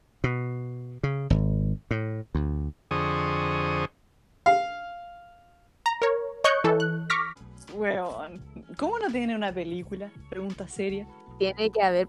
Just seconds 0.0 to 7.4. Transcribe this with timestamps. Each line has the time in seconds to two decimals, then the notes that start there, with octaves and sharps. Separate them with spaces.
0.24 B2
1.03 C#3
1.30 G#1
1.91 A2
2.35 D2
2.91 F2 D3 G#4 C5 C#6 D#6
4.46 F5
5.86 A#5
6.02 A#4 C#5
6.44 C#5 D#5 C#6 F#6 G6 C#7
6.64 E3 A4
6.80 F#6
7.10 C#6 D6 F6 A#6 B6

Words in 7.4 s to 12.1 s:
weón, ¿cómo no tiene una película? Pregunta seria. Tiene que haber.